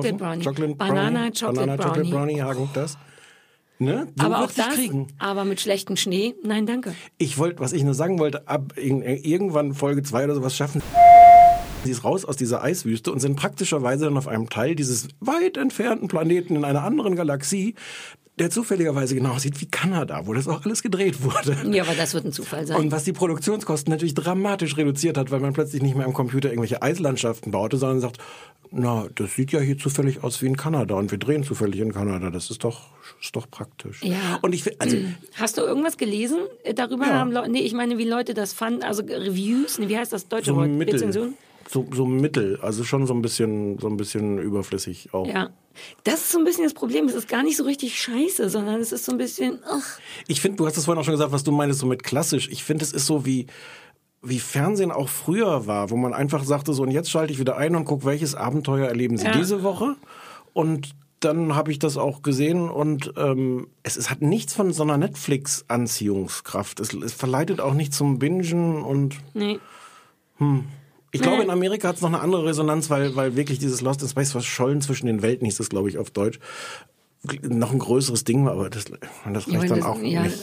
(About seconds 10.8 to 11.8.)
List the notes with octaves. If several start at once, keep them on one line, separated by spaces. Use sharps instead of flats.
F5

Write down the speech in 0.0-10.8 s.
Chocolate laufen. Brownie. Chocolate Banana Brownie. Chocolate Banana Chocolate Brownie. Brownie Hagen das. Ne? Du aber auch das, kriegen. aber mit schlechtem Schnee, nein, danke. Ich wollte, was ich nur sagen wollte, ab in- irgendwann Folge zwei oder sowas schaffen